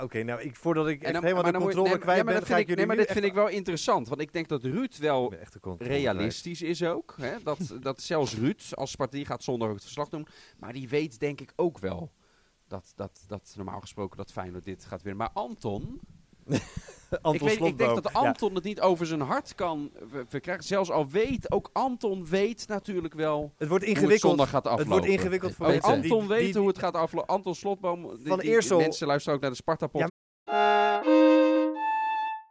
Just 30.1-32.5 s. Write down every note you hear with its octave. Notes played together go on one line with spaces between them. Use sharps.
G#3 F5
D#4 C5
A5